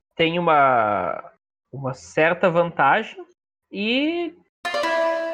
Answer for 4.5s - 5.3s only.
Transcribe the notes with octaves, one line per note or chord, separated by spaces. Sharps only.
F4
D5
E4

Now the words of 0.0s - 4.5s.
tem uma, uma certa vantagem. E